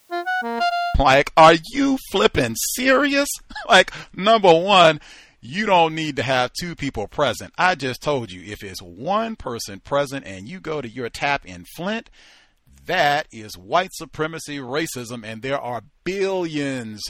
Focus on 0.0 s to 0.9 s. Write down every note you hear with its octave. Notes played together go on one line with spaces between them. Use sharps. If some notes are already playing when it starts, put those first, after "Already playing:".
F4
F#5
A#3
F5
F5